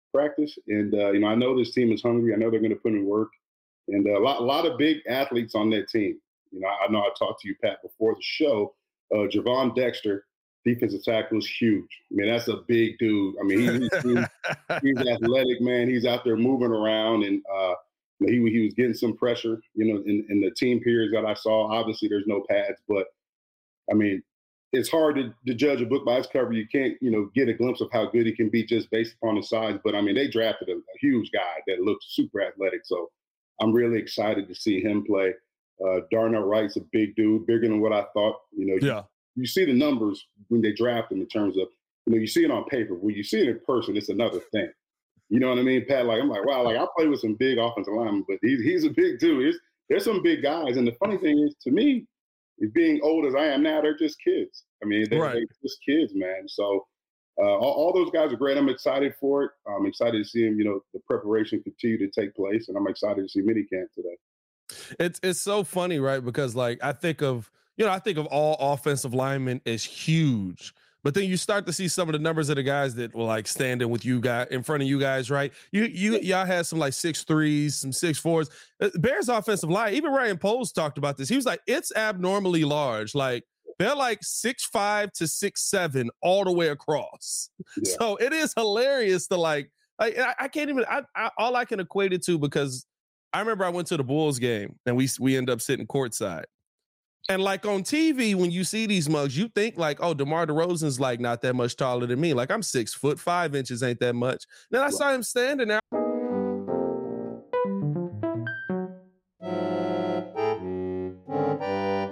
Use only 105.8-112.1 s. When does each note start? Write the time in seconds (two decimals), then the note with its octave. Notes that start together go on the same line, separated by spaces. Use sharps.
105.92 A#3 B3 D#4 G#4
106.29 G2 G3
106.68 F2 C3 A#3
107.03 A#1
107.53 B4
107.65 G3
107.82 D3
107.96 F3
108.12 G#2
108.23 E4
108.35 A#2
108.47 G6
108.70 F#3
109.42 G#2 F3 F#3 E5
110.36 A2 E4 G#4 A4 G5 A#5
110.54 F#2
111.28 G#2 D3 D#3 C4 C#4
111.61 G2 B4 D5 G5 A#5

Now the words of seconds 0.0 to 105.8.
practice, and uh, you know, I know this team is hungry. I know they're going to put in work, and uh, a lot, a lot of big athletes on that team. You know, I know I talked to you, Pat, before the show. Uh, Gervon Dexter, defensive tackle, is huge. I mean, that's a big dude. I mean, he, he's, he's athletic, man. He's out there moving around, and uh, he he was getting some pressure, you know, in, in the team periods that I saw. Obviously, there's no pads, but I mean, it's hard to, to judge a book by its cover. You can't, you know, get a glimpse of how good he can be just based upon his size. But I mean, they drafted a, a huge guy that looks super athletic, so I'm really excited to see him play. Uh, Darnell Wright's a big dude, bigger than what I thought. You know, yeah. You, you see the numbers when they draft him in terms of you know, you see it on paper. When you see it in person, it's another thing. You know what I mean, Pat? Like I'm like, wow, like I play with some big offensive linemen, but he's he's a big dude. There's, there's some big guys, and the funny thing is, to me, being old as I am now, they're just kids. I mean, they're, right. they're just kids, man. So uh, all, all, those guys are great. I'm excited for it. I'm excited to see him. You know, the preparation continue to take place, and I'm excited to see minicamp today. It's it's so funny, right? Because like I think of you know I think of all offensive linemen as huge, but then you start to see some of the numbers of the guys that were like standing with you guys in front of you guys, right? You you y'all had some like six threes, some six fours. Uh, Bears offensive line, even Ryan Poles talked about this. He was like, it's abnormally large. Like they're like six five to six seven all the way across. Yeah. So it is hilarious to like. I, I can't even. I, I, all I can equate it to because I remember I went to the Bulls game and we we end up sitting courtside. And like on TV, when you see these mugs, you think like, oh, DeMar DeRozan's like not that much taller than me. Like I'm six foot five inches, ain't that much. Then I saw him standing there.